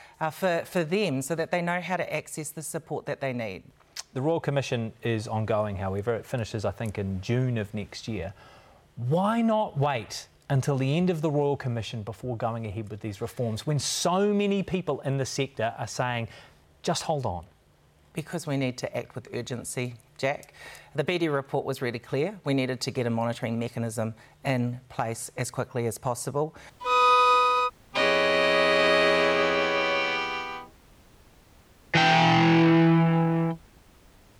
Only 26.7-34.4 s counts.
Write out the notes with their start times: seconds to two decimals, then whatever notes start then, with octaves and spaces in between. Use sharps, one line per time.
26.84 B4 D#6
27.96 F2 B3 E4 G4 G#4 C#5 D#5
31.95 E3 G5